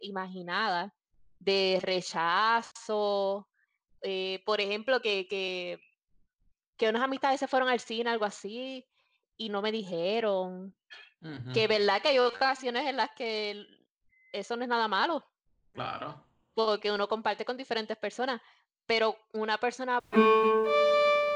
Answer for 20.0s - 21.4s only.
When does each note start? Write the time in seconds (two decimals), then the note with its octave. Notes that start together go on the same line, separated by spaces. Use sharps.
20.13 A3
20.67 D5